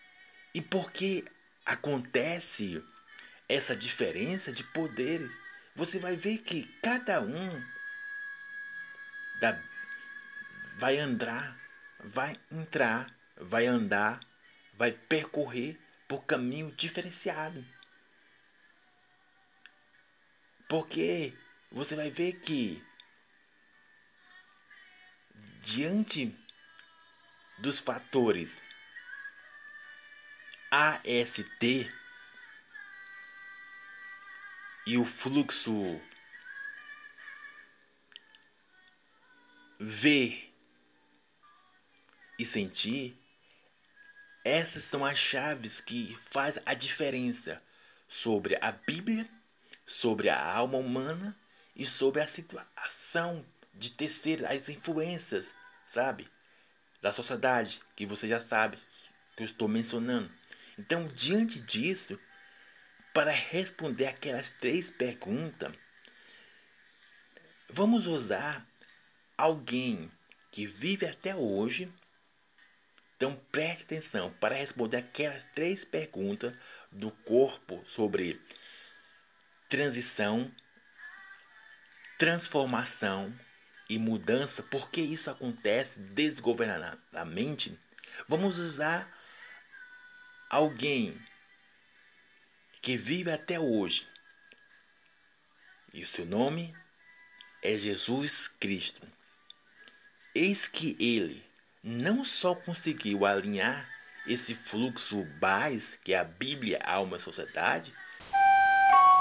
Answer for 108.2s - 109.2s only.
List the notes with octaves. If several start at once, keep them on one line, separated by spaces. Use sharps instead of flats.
G5
F#5 C#6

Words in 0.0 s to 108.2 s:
E por que acontece essa diferença de poderes? você vai ver que cada um da, vai andar, vai entrar, vai andar, vai percorrer por caminho diferenciado. Porque você vai ver que diante dos fatores AST e o fluxo ver e sentir, essas são as chaves que faz a diferença sobre a Bíblia, sobre a alma humana e sobre a situação de terceiros, as influências, sabe? Da sociedade, que você já sabe que eu estou mencionando. Então, diante disso, para responder aquelas três perguntas, vamos usar alguém que vive até hoje. Então preste atenção para responder aquelas três perguntas do corpo sobre transição, transformação e mudança. Por que isso acontece desgovernadamente? Vamos usar alguém que vive até hoje. E o seu nome é Jesus Cristo. Eis que ele não só conseguiu alinhar esse fluxo base que é a Bíblia, alma e sociedade,